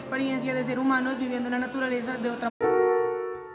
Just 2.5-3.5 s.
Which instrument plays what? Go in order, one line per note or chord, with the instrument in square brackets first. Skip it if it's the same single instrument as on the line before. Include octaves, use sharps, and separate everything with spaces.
[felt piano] F#4 A4 A#4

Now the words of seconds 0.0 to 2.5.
experiencia de ser humanos viviendo la naturaleza de otra